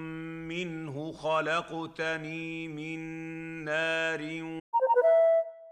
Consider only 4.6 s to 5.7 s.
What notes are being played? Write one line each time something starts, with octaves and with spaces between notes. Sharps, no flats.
A#5
C5
A#5
B4
E5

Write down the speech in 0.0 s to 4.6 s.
منه خلقتني من نار